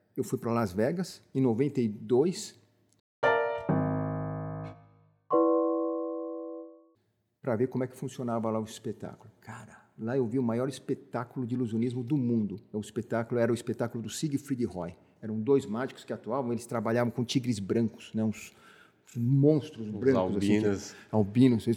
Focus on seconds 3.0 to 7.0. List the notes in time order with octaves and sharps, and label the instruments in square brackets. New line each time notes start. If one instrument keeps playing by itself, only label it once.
[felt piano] A#4 D5 E5 F5 A5 A#5
G#1
[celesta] E4 B4 D5 F#5 C6 C#6